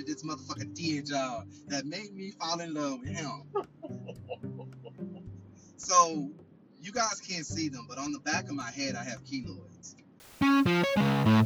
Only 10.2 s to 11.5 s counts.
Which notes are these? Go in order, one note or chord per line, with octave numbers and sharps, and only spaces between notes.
C#4
F3
C#5
C#3 G#3
A2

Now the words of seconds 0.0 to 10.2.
that this motherfucker did, y'all, that made me fall in love with him. So you guys can't see them, but on the back of my head, I have keloids.